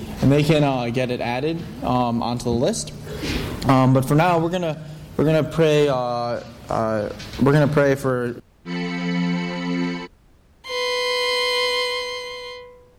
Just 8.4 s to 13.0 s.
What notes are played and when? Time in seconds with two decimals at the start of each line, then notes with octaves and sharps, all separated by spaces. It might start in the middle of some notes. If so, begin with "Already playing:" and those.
8.64 F3 C4 A4 B5 C#7
10.67 B4 C6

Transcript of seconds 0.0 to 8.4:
and they can uh, get it added um, onto the list. Um, but for now, we're gonna we're gonna pray. Uh, uh, we're gonna pray for